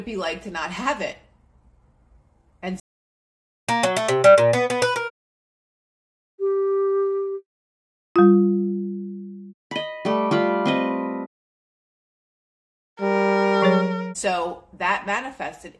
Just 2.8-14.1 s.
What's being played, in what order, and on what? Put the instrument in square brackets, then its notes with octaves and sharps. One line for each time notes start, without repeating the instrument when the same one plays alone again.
[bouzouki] A#3
F#3
A3
C3
G3
A#2
B3
B3
B4
A#4
[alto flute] G4
[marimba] G3 F4
[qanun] D#5 B5
G3 A3
G3 F4 B5
C4 B4 D#5
[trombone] G3 [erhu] A#4
[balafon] F#3 G#4 C#5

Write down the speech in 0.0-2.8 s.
be like to not have it? And